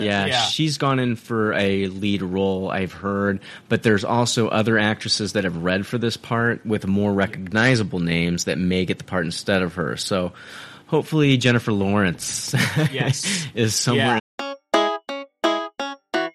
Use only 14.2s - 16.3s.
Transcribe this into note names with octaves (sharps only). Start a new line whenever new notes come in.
C#4
G#3 E4 G#4
C#4
G#3 E4 G#4
C#4
E3 F#4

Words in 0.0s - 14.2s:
Yeah, Yeah, she's gone in for a lead role, I've heard. But there's also other actresses that have read for this part with more recognizable names that may get the part instead of her. So hopefully Jennifer Lawrence Yes. is somewhere Yeah.